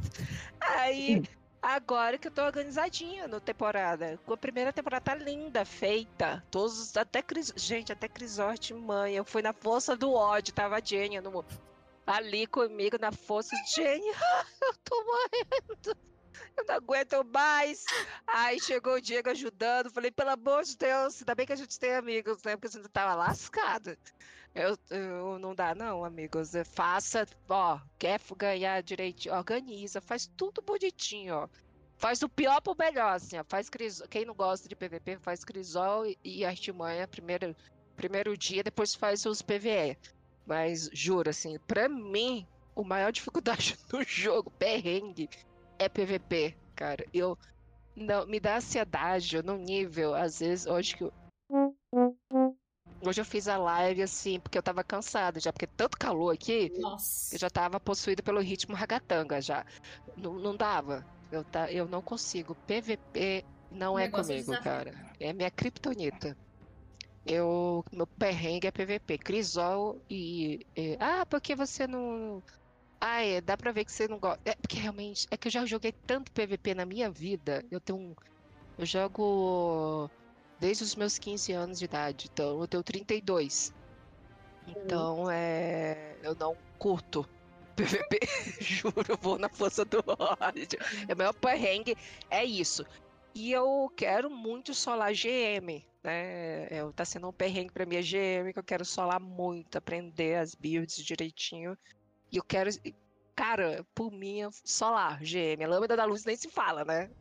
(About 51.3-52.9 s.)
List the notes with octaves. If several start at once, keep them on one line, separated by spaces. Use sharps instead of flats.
C#4
B3
C4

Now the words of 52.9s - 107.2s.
hoje eu fiz a live assim, porque eu tava cansada já, porque tanto calor aqui, Nossa. eu já tava possuída pelo ritmo ragatanga já. Não, não dava. Eu, tá, eu não consigo. PVP não O é é comigo, cara. É minha kriptonita. Eu, meu perrengue é PVP. Crisol e, e- Ah, porque você não. Ah, é, dá pra ver que você não gosta. É porque realmente. É que eu já joguei tanto PVP na minha vida. Eu tenho um. Eu jogo desde os meus 15 anos de idade. Então eu tenho 32. Então é. Eu não curto PVP. Juro, vou na força do ódio. É meu perrengue é isso. E eu quero muito solar GM, né? É, tá sendo um perrengue pra mim a GM, que eu quero solar muito, aprender as builds direitinho. E eu quero. Cara, por mim, solar GM. A lâmina da luz nem se fala, né?